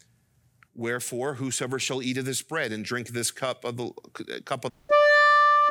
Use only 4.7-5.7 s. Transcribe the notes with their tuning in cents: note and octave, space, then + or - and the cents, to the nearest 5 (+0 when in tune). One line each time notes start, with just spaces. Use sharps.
D5 +5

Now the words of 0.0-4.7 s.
Wherefore, whosoever shall eat of this bread and drink this cup of the cup of